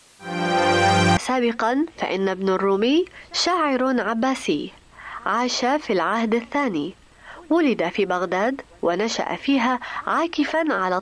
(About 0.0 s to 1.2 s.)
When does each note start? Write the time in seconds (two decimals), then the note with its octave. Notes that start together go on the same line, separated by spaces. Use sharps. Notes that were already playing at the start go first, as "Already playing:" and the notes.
0.18 G2 F3 G5
0.74 G5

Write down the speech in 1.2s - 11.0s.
سابقا فإن ابن الرومي شاعر عباسي عاش في العهد الثاني ولد في بغداد ونشأ فيها عاكفا على